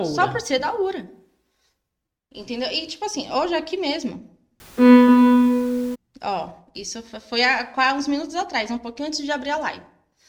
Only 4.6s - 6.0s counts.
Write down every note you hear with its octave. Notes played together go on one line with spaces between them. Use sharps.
B3